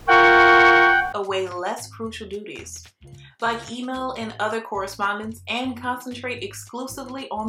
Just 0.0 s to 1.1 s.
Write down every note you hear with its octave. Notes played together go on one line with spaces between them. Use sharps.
F4 A#4 F#5 G5 C#6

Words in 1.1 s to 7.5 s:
away less crucial duties, like email and other correspondence, and concentrate exclusively on